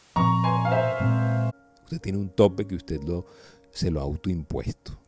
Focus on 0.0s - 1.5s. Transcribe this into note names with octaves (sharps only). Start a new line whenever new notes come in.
A#2 F3 C4 A#5 C#6
G#5 C6
F5
C5 E5
A#2 G#3 C4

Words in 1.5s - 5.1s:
Usted tiene un tope que usted lo, se lo ha autoimpuesto.